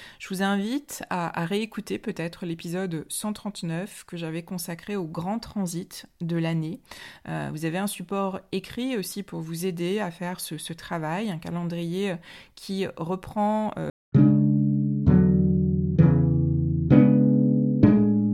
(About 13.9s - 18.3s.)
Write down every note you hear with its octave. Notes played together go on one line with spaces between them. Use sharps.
C#3 G#3 D4
E2 D3 F#3
E2 C#3 E3
C#3 G#3 B3 D4
A2 G#3 D4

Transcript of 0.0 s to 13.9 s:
je vous invite à, réécouter peut-être l'épisode 139 que j'avais consacré au grand transit de l'année. Euh, vous avez un support écrit aussi pour vous aider à faire ce, ce travail, un calendrier qui reprend